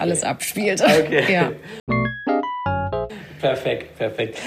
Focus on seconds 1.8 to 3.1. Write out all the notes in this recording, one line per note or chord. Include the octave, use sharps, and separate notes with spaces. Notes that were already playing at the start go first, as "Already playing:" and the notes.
A#1 B2 A3 D5 C#6 C7
G#6
C4 D4 G4 G#4 D#5 F5
B5
G1 F#2 C#5 G#5 F6
A#1 G#4 C5 E5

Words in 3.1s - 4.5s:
Perfekt, perfekt.